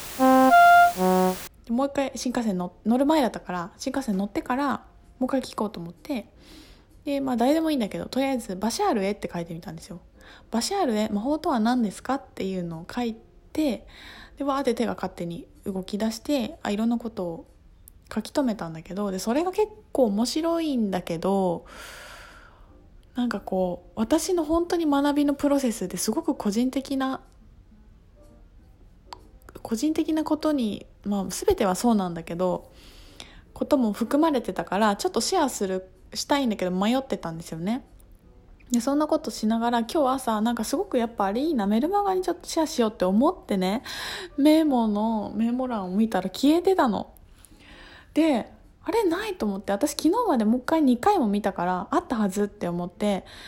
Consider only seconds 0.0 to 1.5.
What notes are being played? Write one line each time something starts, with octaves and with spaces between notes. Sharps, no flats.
C4
F5
F#3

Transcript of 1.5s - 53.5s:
もう一回新幹線乗る前だったから新幹線乗ってからもう一回聞こうと思ってでまあ誰でもいいんだけどとりあえず「バシャールへ」って書いてみたんですよ。バシャールへ魔法とは何ですかっていうのを書いてでわーって手が勝手に動き出してあいろんなことを書き留めたんだけどでそれが結構面白いんだけどなんかこう私の本当に学びのプロセスですごく個人的な個人的なことに、まあ、全てはそうなんだけどことも含まれてたからちょっとシェアするしたいんだけど迷ってたんですよね。でそんなことしながら今日朝なんかすごくやっぱあれいいなメルマガにちょっとシェアしようって思ってねメモのメモ欄を見たら消えてたの。で あれないと思って私昨日までもう一回2回も見たからあったはずって思って